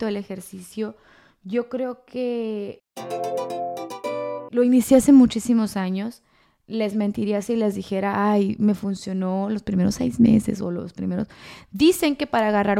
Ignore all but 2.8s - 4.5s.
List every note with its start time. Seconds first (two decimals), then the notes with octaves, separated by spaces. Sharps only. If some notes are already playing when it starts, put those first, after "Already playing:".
2.96 C3 F3 A3 C4 G4 B4
3.10 F4 A4
3.24 A4 C5
3.37 G4 B4
3.50 F4 A4
3.77 E4 G4
3.90 G4 B4
4.04 B2 B3 D4 B4 D5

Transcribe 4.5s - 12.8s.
lo inicié hace muchísimos años. Les mentiría si les dijera, ay, me funcionó los primeros seis meses o los primeros... Dicen que para agarrar